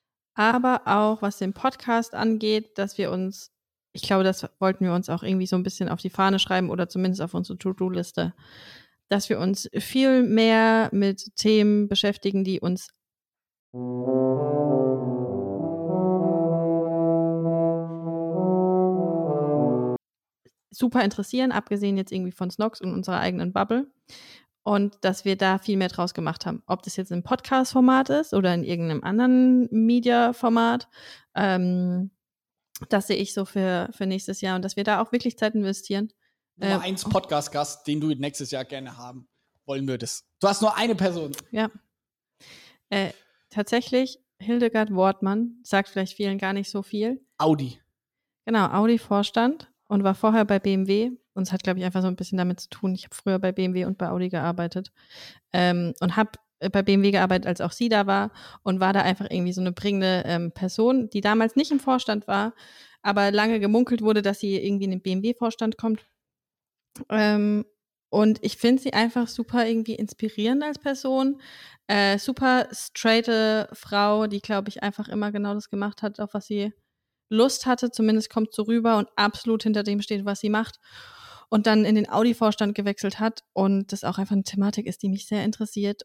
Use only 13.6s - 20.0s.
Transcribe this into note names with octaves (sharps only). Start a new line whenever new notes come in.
B2
C3
D3
C3
B2
G2
E3
F#3
E3
E3
E3
E3
E3
F#3
E3
D3
B2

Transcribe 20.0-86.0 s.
super interessieren, abgesehen jetzt irgendwie von Snox und unserer eigenen Bubble. Und dass wir da viel mehr draus gemacht haben. Ob das jetzt im Podcast-Format ist oder in irgendeinem anderen Media-Format. Ähm, das sehe ich so für, für nächstes Jahr und dass wir da auch wirklich Zeit investieren. Nummer äh, eins Podcast-Gast, den du nächstes Jahr gerne haben wollen würdest. Du hast nur eine Person. Ja. Äh, tatsächlich, Hildegard Wortmann sagt vielleicht vielen gar nicht so viel. Audi. Genau, Audi-Vorstand und war vorher bei BMW. Und es hat, glaube ich, einfach so ein bisschen damit zu tun. Ich habe früher bei BMW und bei Audi gearbeitet ähm, und habe bei BMW gearbeitet, als auch sie da war und war da einfach irgendwie so eine bringende ähm, Person, die damals nicht im Vorstand war, aber lange gemunkelt wurde, dass sie irgendwie in den BMW-Vorstand kommt. Ähm, und ich finde sie einfach super irgendwie inspirierend als Person. Äh, super straighte Frau, die, glaube ich, einfach immer genau das gemacht hat, auf was sie Lust hatte. Zumindest kommt so rüber und absolut hinter dem steht, was sie macht. Und dann in den Audi-Vorstand gewechselt hat. Und das auch einfach eine Thematik ist, die mich sehr interessiert.